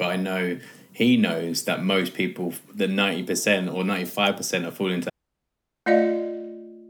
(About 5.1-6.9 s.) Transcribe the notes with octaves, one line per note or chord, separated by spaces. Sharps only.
A3 F4 D5 D#5 F5